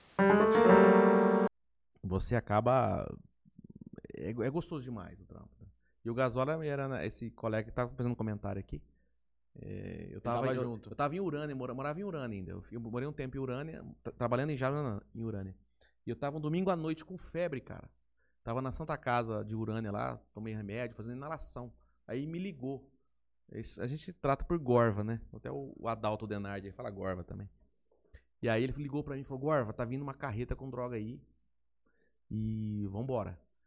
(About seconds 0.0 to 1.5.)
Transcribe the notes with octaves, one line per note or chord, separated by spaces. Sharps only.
G3
G#3
A3
A#3
F#3
G3
F#3